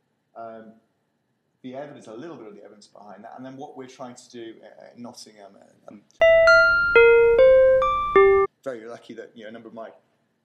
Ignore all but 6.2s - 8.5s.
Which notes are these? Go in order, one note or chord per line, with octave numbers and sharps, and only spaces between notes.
E5
F6
A#4
C5
D6
G4